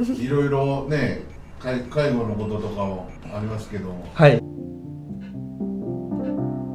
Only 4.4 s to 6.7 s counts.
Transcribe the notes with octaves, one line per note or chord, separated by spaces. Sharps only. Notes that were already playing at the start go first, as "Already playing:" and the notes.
Already playing: F2 D3 D4 F4
F2 C4
D3
C2
C3
C2 G3
G3
C3 F3
C2 D4
C4
D4
C3 F4